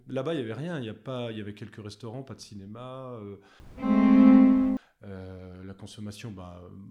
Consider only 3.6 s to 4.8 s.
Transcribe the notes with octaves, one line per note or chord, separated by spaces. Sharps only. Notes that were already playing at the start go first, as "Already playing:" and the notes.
G#3 A3 C4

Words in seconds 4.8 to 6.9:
euh, la consommation, bah,